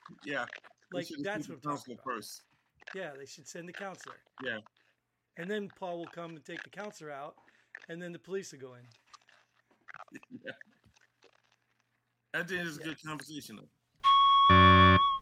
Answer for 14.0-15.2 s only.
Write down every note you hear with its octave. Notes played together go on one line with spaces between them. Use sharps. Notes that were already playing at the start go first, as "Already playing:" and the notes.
C#6
F#2 D5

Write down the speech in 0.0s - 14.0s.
Yeah. Like that's what I'm talking about. first. Yeah, they should send the counselor. Yeah. And then Paul will come and take the counselor out, and then the police will go in. I think it's a Yeah. good conversation though.